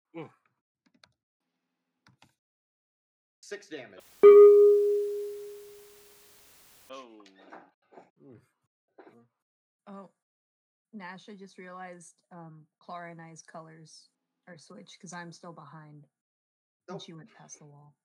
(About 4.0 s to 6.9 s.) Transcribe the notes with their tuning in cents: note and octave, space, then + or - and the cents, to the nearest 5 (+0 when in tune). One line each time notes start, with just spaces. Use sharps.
G#4 -20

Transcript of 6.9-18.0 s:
Oh. Oof. Oh, Nash, I just realized um, Clara and I's colors are switched because I'm still behind. Nope. And she went past the wall.